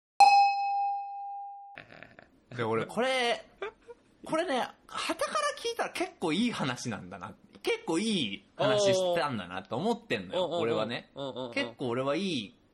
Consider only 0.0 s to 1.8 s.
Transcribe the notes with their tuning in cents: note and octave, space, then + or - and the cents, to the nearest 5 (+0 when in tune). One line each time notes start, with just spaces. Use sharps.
G5 +40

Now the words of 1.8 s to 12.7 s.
で、俺、これ、これね、旗から聞いたら結構いい話なんだな。結構いい話してたんだなと思ってんのよ、俺はね。結構俺はいい、